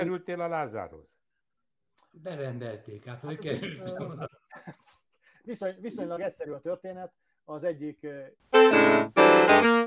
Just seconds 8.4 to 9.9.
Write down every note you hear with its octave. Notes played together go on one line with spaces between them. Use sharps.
C4 A4
A2 C#3 G#3 A3 D4 E4
E3 F#3 G3 D4 A4 C5
G2 G#3 A3 G4 D#5
A#3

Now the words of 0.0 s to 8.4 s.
kerültél a Lázárhoz? Berendelték, hát hogy került volna. Viszony, viszonylag egyszerű a történet. Az egyik